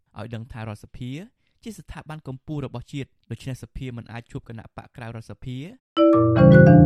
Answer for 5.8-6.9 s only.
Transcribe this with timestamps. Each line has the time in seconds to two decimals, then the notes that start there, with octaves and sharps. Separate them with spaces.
5.97 E4 D5
6.13 F#2 A#2 D6
6.35 D#2 C#3 E3 G3 C#4 C5
6.51 G#2 F#4 C5 F#6
6.66 E2 E3 D4 F5